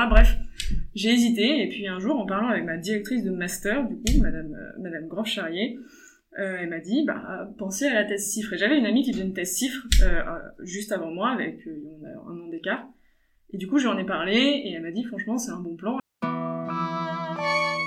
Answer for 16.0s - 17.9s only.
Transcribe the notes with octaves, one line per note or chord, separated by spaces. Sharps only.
E3 B3 D6
F3 E4 D6 E6
D5 A5 C#6 C#7